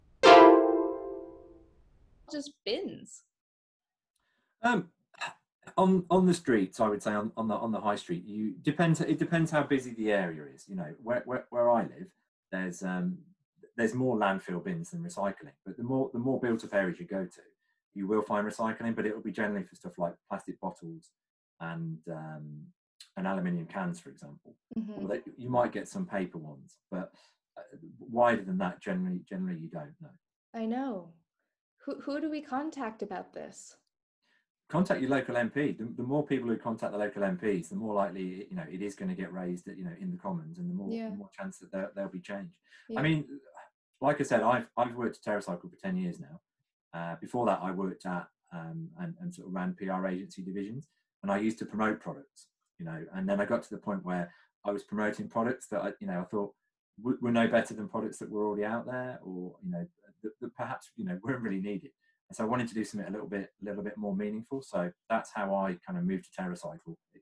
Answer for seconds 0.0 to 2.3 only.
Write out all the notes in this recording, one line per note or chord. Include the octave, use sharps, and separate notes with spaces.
E4 F4 G4 A4 A#4 C5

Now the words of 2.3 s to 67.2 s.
just bins. Um, on on the streets, I would say on, on the on the high street, you depends. It depends how busy the area is. You know, where where, where I live, there's um there's more landfill bins than recycling. But the more the more built up areas you go to, you will find recycling, but it will be generally for stuff like plastic bottles and um, and aluminium cans, for example. Mm-hmm. you might get some paper ones, but uh, wider than that, generally generally you don't know. I know. Who who do we contact about this? Contact your local MP. The, the, more people who contact the local MPs, the more likely you know it is going to get raised, you know, in the Commons, and the more yeah. the more chance that there, there'll be change. Yeah. I mean, like I said, I've I've worked at TerraCycle for ten years now. Uh, before that, I worked at um, and, and sort of ran PR agency divisions, and I used to promote products, you know, and then I got to the point where I was promoting products that I, you know, I thought were no better than products that were already out there, or you know, that, that perhaps you know weren't really needed. And so I wanted to do something a little bit, a little bit more meaningful. So that's how I kind of moved to TerraCycle.